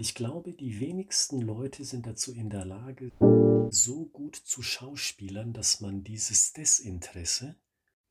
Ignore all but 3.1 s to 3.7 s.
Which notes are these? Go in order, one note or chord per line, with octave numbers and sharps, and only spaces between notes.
A#2 G3 D4 A4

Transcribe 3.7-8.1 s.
so gut zu schauspielern, dass man dieses Desinteresse